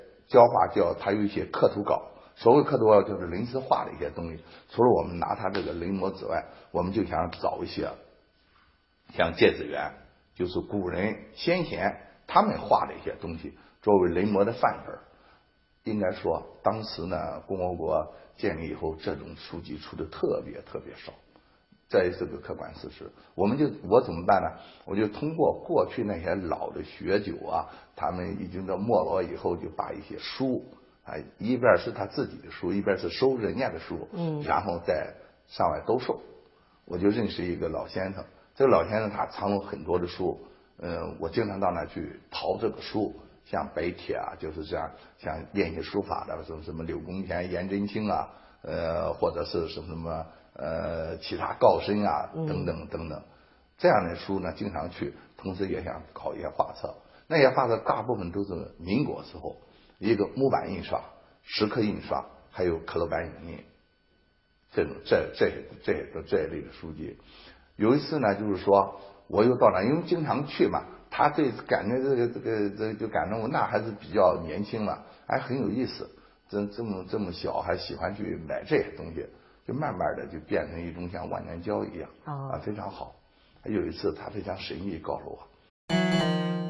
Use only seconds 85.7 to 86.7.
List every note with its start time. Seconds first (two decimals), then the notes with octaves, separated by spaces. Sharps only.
85.90 E3 F#3
86.12 E3
86.20 D#3 F3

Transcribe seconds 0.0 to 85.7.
教画教，他有一些刻图稿。所谓刻图稿就是临时画的一些东西。除了我们拿他这个临摹之外，我们就想找一些像芥子园，就是古人先贤他们画的一些东西，作为临摹的范本。应该说，当时呢，共和国建立以后，这种书籍出的特别特别少。这也是个客观事实。我们就我怎么办呢？我就通过过去那些老的学究啊，他们已经到没落以后，就把一些书啊，一边是他自己的书，一边是收人家的书，嗯然后再上外兜售。我就认识一个老先生，这个老先生他藏了很多的书，嗯，我经常到那去淘这个书，像白铁啊，就是这样，像练习书法的，什么什么柳公权、颜真卿啊，呃，或者是什么什么呃其他高深啊，等等等等，这样的书呢，经常去，同时也想考一些画册。那些画册大部分都是民国时候，一个木板印刷、石刻印刷，还有刻镂版影印。这种这这这这这一类的书籍。有一次呢，就是说我又到那，因为经常去嘛，他对感觉这个这个这个就感觉我那还是比较年轻嘛，还很有意思。这这么这么小还喜欢去买这些东西，就慢慢的就变成一种像万年交一样哦啊，非常好。有一次他非常神秘告诉我，